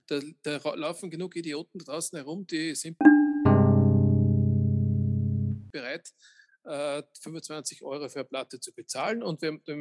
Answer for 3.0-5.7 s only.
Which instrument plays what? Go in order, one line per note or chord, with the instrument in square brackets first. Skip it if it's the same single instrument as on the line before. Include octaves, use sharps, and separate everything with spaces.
[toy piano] C#4 D4
[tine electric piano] G2 C3 G#3